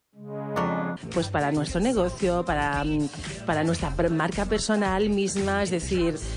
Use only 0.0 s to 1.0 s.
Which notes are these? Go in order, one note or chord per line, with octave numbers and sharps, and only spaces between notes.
C#3 G#3
F2 F#3 D4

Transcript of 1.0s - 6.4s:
pues para nuestro negocio, para, mm, para nuestra marca personal misma, es decir...